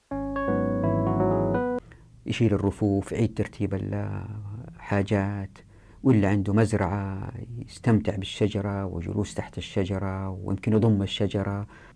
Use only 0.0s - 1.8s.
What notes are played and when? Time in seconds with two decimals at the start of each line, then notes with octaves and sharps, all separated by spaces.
0.11 G#1 C#4 C#5
0.36 C#5
0.48 G#2 F#3 B3 B4
0.83 G#1 E3 E4
1.07 F#3 F#4
1.18 G#2 F#3
1.30 G#3 G#4
1.54 B3 B4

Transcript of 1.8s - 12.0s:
يشيل الرفوف يعيد ترتيب الحاجات. واللي عنده مزرعة يستمتع بالشجرة وجلوس تحت الشجرة ويمكن يضم الشجرة.